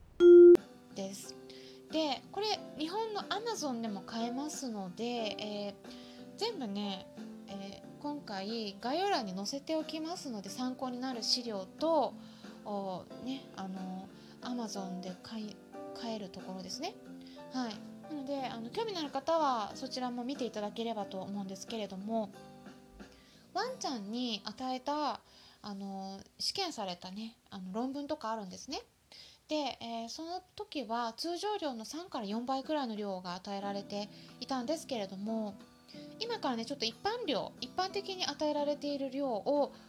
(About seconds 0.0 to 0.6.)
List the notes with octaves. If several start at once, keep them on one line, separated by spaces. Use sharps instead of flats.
F4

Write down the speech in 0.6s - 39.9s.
です。でこれ日本のアマゾンでも買えますので、えー、全部ね、えー、今回概要欄に載せておきますので参考になる資料とおねあのアマゾンで買い買えるところですね。はい。なのであの興味のある方はそちらも見ていただければと思うんですけれどもワンちゃんに与えたあの試験されたねあの論文とかあるんですね。で、えー、その時は通常量の3から4倍くらいの量が与えられていたんですけれども 今からねちょっと一般量一般的に与えられている量を